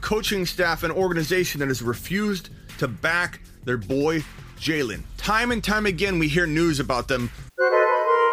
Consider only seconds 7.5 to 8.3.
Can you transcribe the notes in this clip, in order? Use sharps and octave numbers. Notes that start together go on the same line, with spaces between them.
F#4 C5 F#6
A4 B4 D#5 C6
B5
A#4 C6